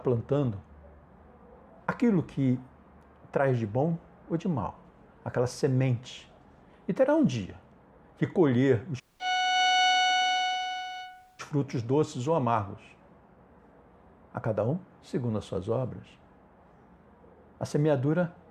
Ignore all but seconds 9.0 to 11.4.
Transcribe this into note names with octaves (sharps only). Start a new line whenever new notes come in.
F#5